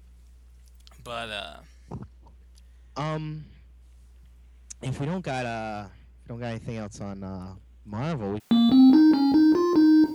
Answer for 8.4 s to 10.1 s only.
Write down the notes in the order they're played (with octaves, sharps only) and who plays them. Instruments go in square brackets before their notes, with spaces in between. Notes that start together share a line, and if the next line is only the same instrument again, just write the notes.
[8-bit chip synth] A#3
C4
D#4
C#4
D#4
F4
D#4